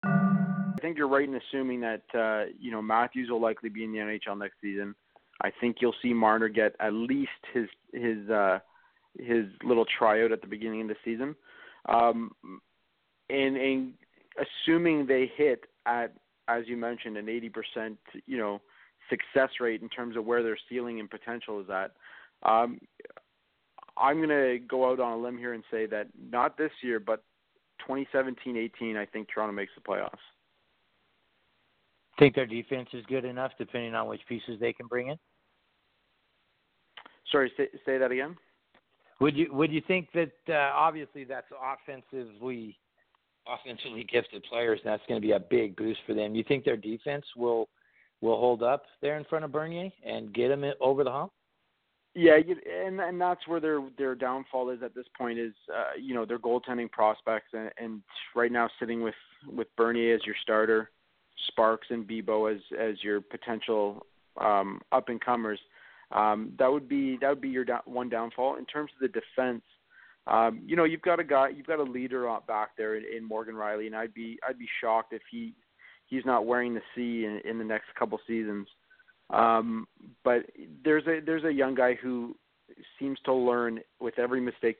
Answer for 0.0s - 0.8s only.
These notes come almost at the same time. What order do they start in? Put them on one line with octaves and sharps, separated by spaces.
G3 D#3 F#3